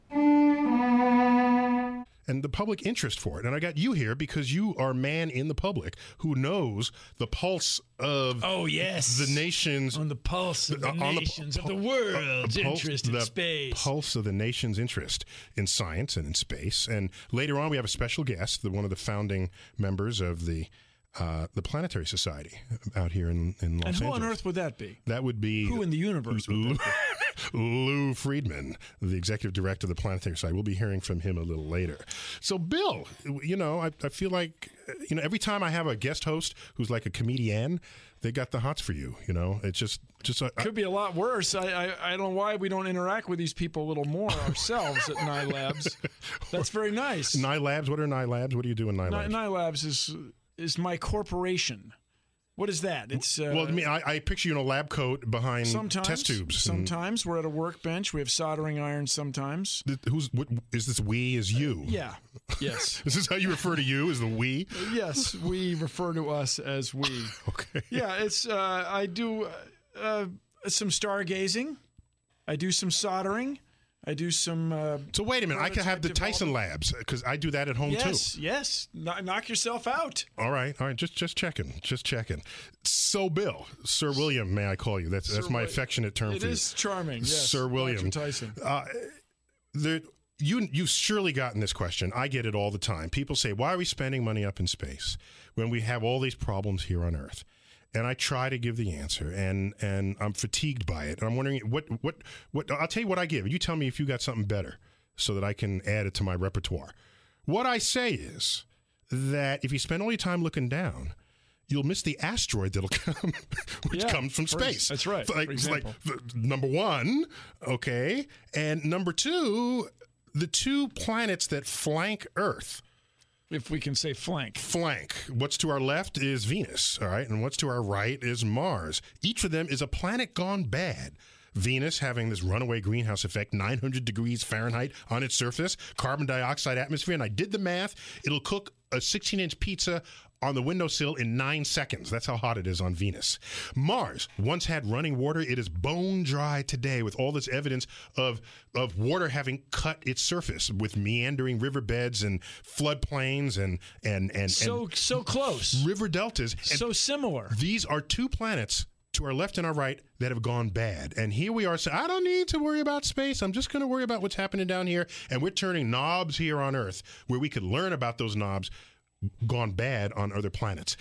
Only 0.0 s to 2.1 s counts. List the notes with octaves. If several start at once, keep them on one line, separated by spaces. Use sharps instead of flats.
D4
B3